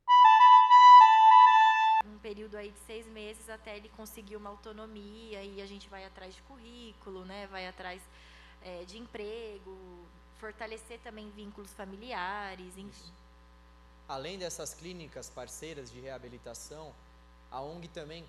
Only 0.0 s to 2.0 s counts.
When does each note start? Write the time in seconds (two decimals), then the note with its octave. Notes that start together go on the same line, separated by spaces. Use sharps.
0.09 B5
0.24 A5
0.40 B5
0.71 B5
1.00 A5
1.31 B5
1.46 A5